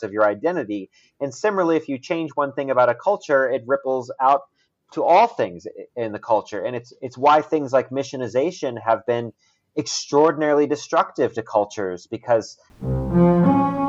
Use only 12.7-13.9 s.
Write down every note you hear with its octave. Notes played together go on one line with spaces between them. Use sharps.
C2
F3
C#4